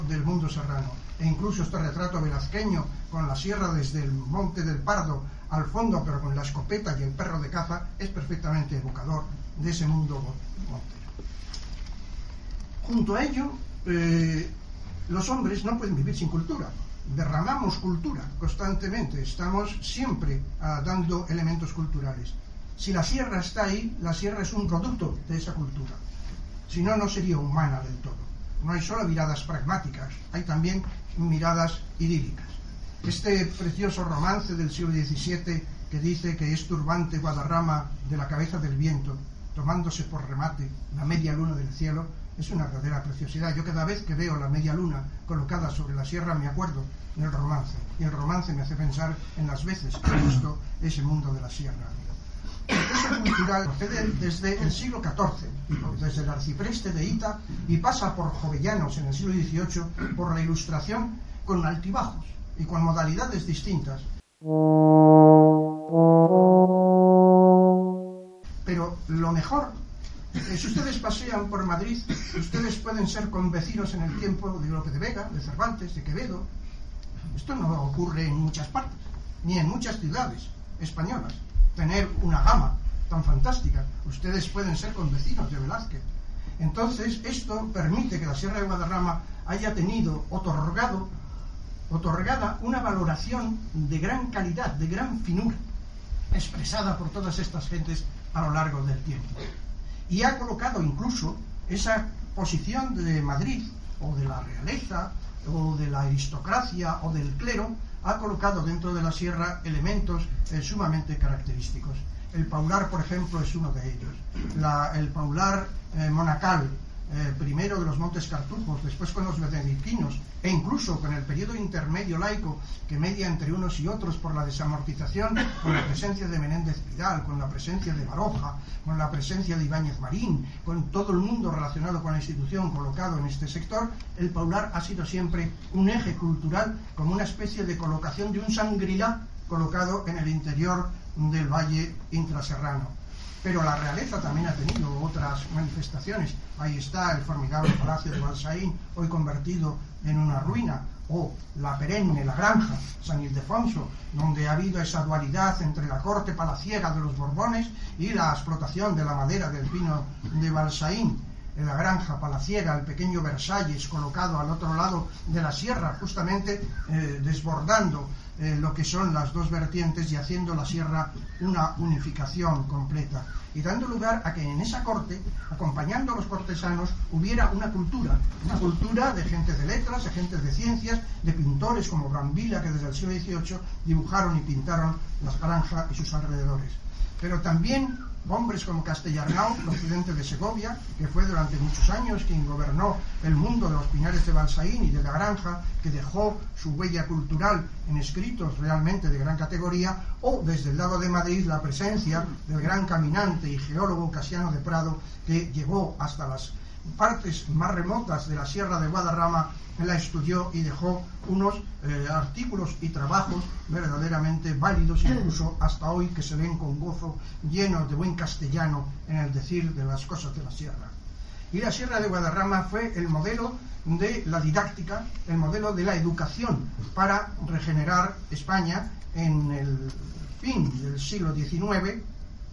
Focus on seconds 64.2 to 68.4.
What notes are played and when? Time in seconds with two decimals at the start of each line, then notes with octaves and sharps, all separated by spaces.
64.44 D#3
65.92 E3
66.29 F#3
66.67 F#3